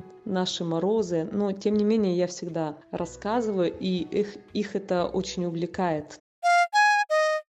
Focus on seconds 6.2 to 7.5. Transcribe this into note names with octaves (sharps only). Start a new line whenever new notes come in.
F5
G#5
D#5